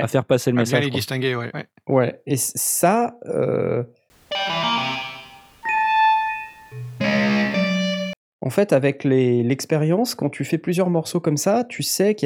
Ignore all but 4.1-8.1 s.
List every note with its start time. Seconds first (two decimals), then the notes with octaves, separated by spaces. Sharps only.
4.32 D5 G5
4.50 E3
4.63 A#3
4.78 C3
5.65 A5 A#6 D#7
6.72 B2
7.01 G#3 C#4 C#5 D#5
7.54 F#3 D5